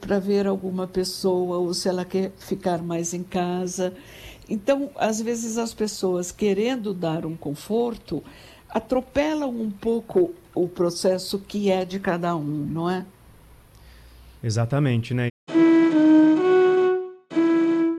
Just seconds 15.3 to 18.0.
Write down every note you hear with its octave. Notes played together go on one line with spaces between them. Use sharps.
E4
D#4
F#4
E4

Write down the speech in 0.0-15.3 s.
para ver alguma pessoa ou se ela quer ficar mais em casa. Então, às vezes as pessoas querendo dar um conforto atropelam um pouco o processo que é de cada um, não é? Exatamente, né?